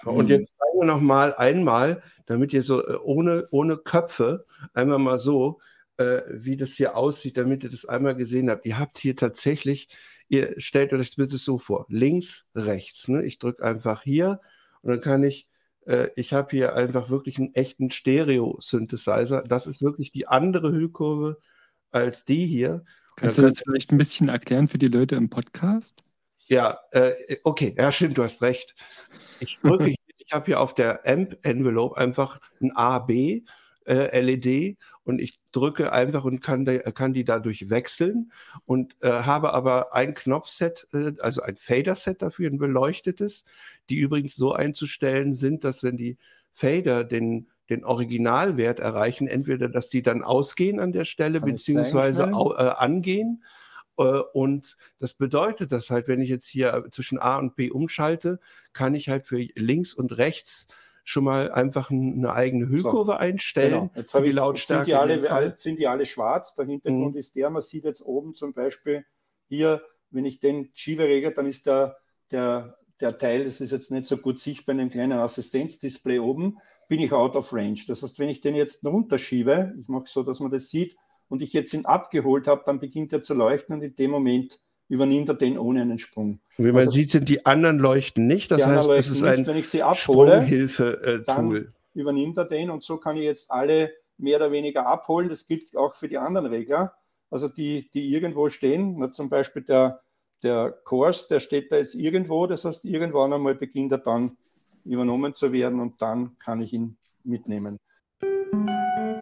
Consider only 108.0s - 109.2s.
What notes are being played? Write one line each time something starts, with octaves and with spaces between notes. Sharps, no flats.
G4
G#3
F#5
A3